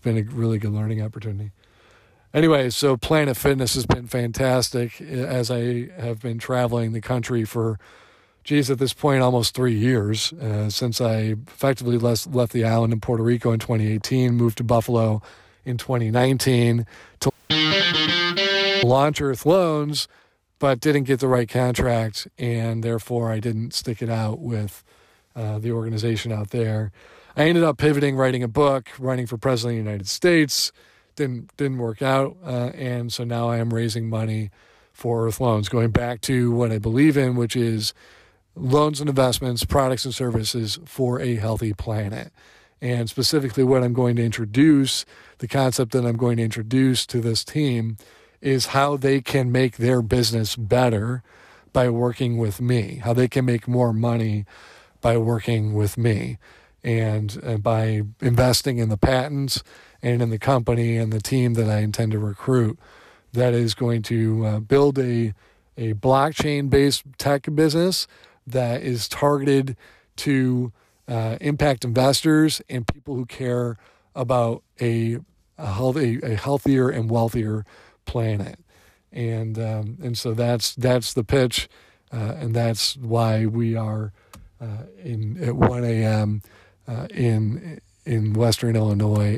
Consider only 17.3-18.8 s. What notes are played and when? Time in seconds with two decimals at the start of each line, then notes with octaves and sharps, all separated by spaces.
17.51 D#3
17.71 G3
17.79 F3
17.94 D#3
18.08 F3
18.37 G3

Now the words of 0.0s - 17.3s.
been a really good learning opportunity. Anyway, so Planet Fitness has been fantastic as I have been traveling the country for, geez, at this point, almost three years uh, since I effectively left, left the island in Puerto Rico in 2018, moved to Buffalo in 2019 to